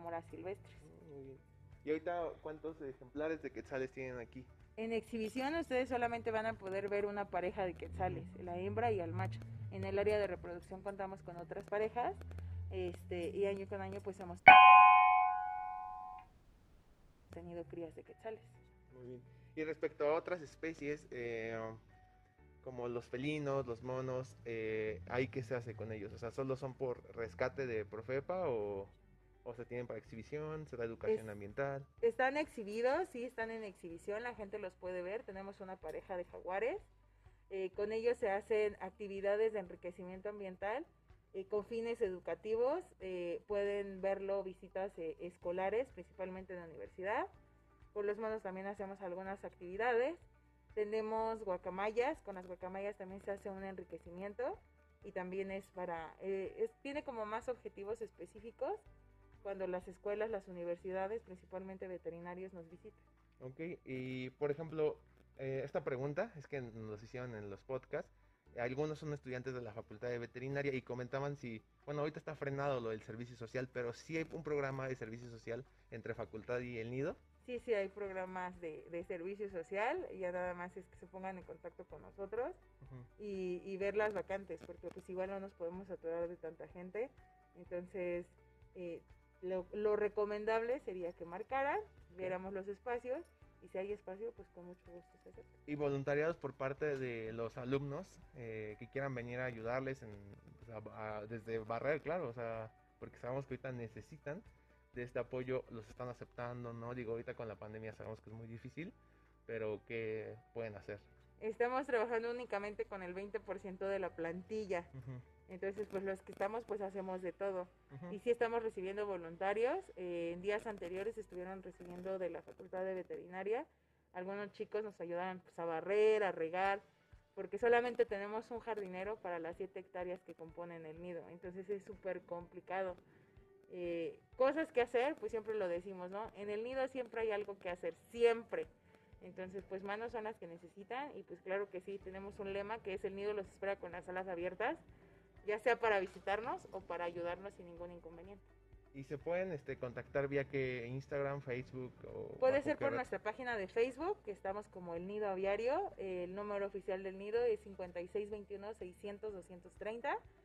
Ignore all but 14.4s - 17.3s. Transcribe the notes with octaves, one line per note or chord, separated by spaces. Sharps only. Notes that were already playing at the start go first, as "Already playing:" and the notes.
F#5 G#5 A#5 C6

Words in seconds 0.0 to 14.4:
moras silvestres. Muy bien. ¿Y ahorita cuántos ejemplares de quetzales tienen aquí? En exhibición ustedes solamente van a poder ver una pareja de quetzales, la hembra y el macho. En el área de reproducción contamos con otras parejas este, y año con año pues hemos